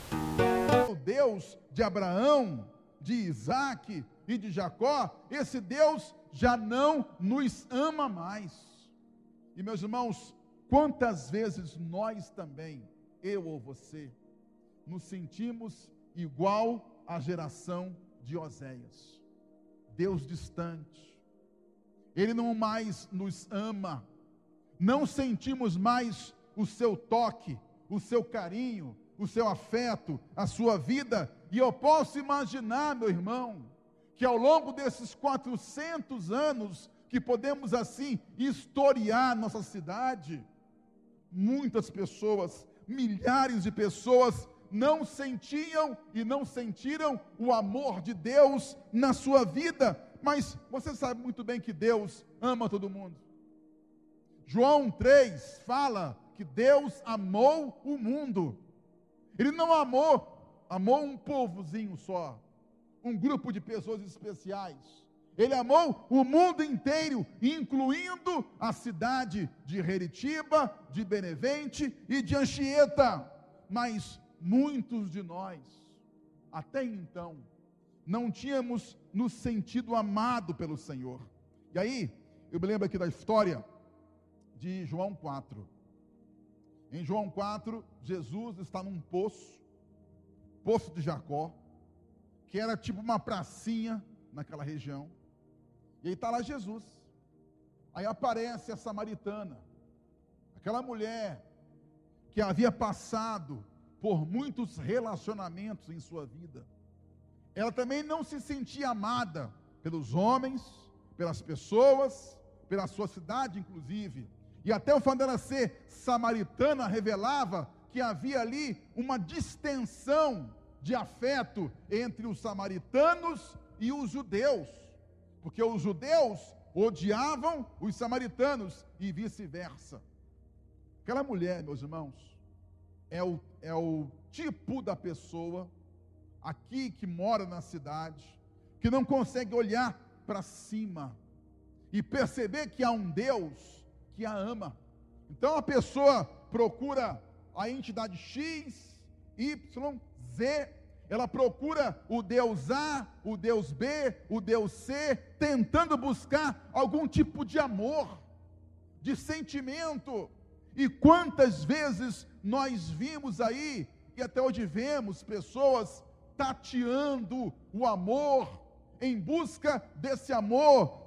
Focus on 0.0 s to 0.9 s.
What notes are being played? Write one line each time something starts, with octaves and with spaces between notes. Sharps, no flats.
D#2
F#3 A#3 F#4
B3 D4